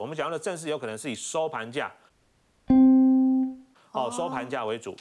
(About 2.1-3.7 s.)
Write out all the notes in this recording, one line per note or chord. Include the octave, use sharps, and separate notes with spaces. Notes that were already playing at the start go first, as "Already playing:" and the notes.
C4